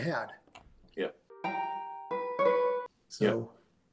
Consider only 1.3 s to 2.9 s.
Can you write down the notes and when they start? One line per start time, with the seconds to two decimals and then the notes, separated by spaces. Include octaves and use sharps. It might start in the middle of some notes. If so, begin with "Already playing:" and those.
Already playing: G4 A#4
1.44 G5 A#5
2.11 B4
2.39 C#5
2.45 B4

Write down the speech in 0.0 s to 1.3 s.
had. Yeah.